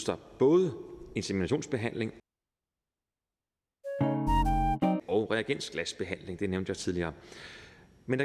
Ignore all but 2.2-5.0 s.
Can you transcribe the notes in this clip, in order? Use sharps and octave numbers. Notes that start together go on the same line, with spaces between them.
C#5
C#3 A3 D#4
F1 A#5
G5
F#3 C4 D#4 D5 G5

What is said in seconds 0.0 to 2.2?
der både inseminationsbehandling